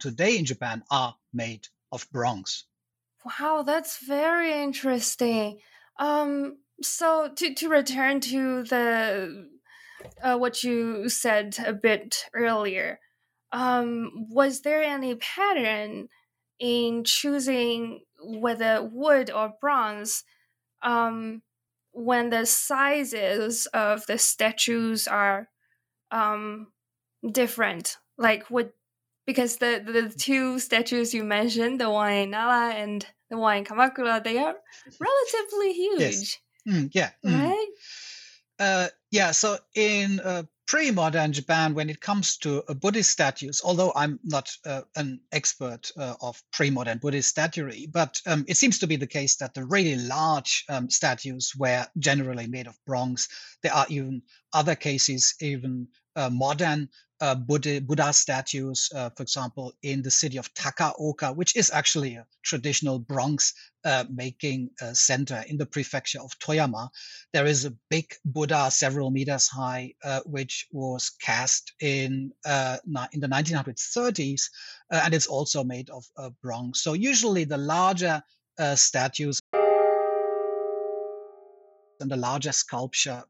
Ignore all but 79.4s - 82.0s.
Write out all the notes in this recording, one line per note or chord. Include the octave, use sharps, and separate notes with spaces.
G4 G#4 D#5 F5 G5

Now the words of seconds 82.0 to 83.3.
and the larger sculpture